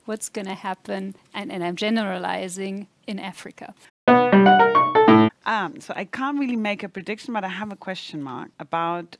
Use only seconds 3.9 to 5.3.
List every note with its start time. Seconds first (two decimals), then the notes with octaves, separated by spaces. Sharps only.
4.08 B3
4.32 G3
4.46 F#5
4.59 A#4
4.75 C#6
4.95 A4
5.08 A2